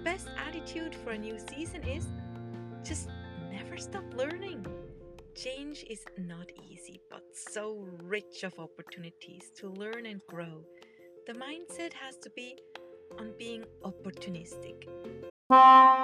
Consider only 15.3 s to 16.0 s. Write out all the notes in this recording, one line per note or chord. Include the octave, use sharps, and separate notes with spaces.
C4